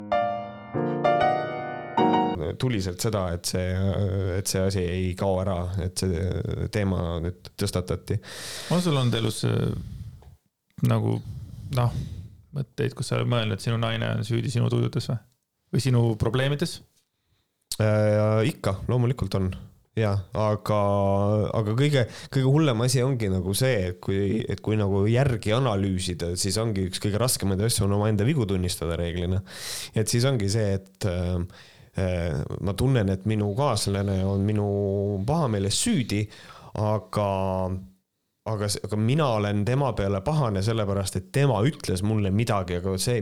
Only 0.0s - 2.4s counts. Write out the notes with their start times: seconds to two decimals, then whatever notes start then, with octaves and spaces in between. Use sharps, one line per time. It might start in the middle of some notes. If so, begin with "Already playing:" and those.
Already playing: G#2
0.12 D5 F5
0.74 D3 F3 A#3
1.04 D5 F5
1.20 D#5 F#5
1.97 G#2 D#3 F#3 A#3 F#5 A#5
2.13 F#5 A#5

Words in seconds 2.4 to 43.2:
tuliselt seda, et see, et see asi ei kao ära, et see teema nüüd tõstatati. on sul olnud elus äh, nagu noh, mõtteid, kus sa oled mõelnud, et sinu naine on süüdi sinu tujudes või, või sinu probleemides äh,? ikka, loomulikult on jah, aga, aga kõige, kõige hullem asi ongi nagu see, et kui, et kui nagu järgi analüüsida, siis ongi üks kõige raskemaid asju on omaenda vigu tunnistada reeglina. et siis ongi see, et äh, äh ma tunnen, et minu kaaslane on minu pahameeles süüdi, aga aga, aga mina olen tema peale pahane sellepärast, et tema ütles mulle midagi, aga see,